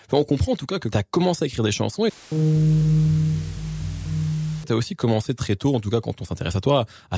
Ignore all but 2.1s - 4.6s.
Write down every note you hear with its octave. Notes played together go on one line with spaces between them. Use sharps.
D#3
G#1
D#3
F#2
G#1
G#1
F#2
D#3
G#1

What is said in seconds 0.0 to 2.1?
enfin, on comprend en tout cas que tu as commencé à écrire des chansons et